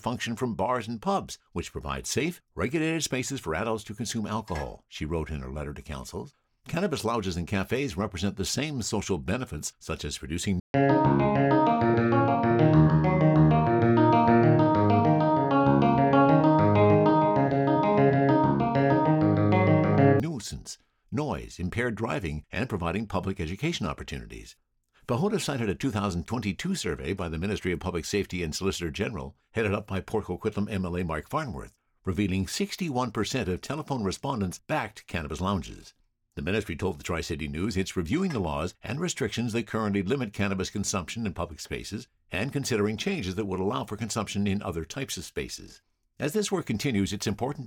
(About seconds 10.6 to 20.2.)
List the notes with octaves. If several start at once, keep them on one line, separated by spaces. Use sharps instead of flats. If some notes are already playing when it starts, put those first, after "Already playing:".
C#3
D#4
C#2
G#3
C#3
D#4
A#3
A#2
A#2
C#4
A#3
A#2
D#3
D#2
D#2
F#3
D#3
D#2
A#3
A#2
A#2
D#4
A#3
A#2
D#3
D#4
G#2
A#3
D#3
D#4
C#3
C#4
C#2
A#3
C#3
C#4
D#3
D#4
G#2
G#3
D#3
D#4
G#3
C#3
C#3
D#4
G#3
C#3
C#3
D#4
C#2
A#3
C#3
D#4
D#3
G#2
G#2
F#3
D#3
G#2
C#3